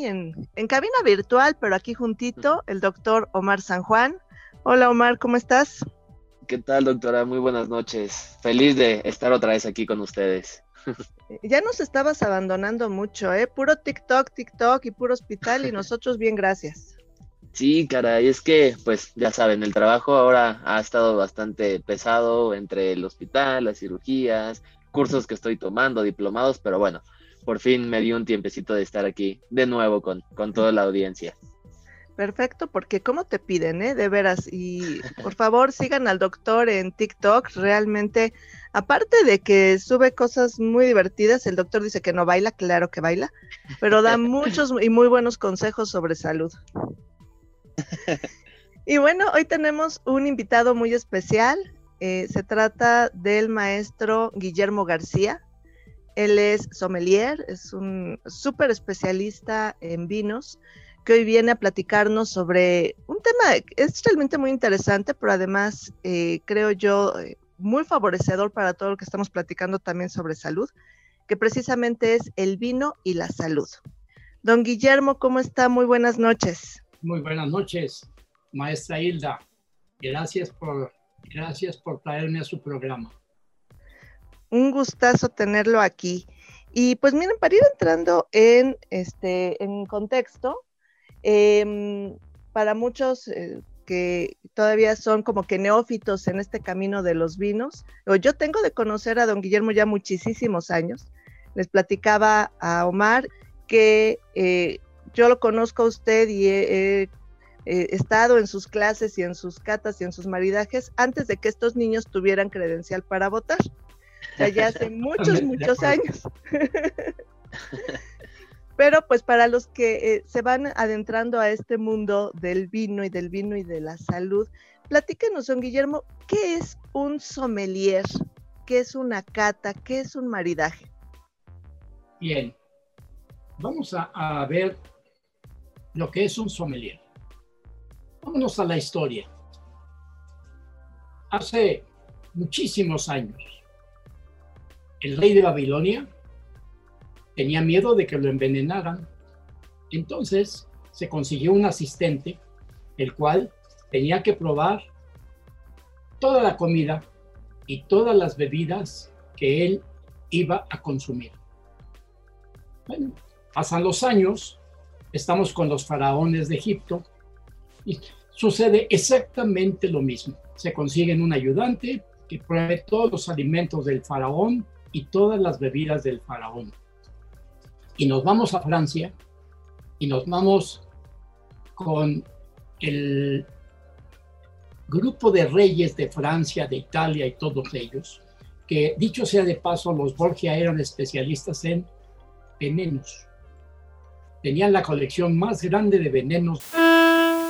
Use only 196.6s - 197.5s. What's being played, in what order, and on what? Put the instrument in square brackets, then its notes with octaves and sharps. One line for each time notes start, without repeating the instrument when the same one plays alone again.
[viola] E4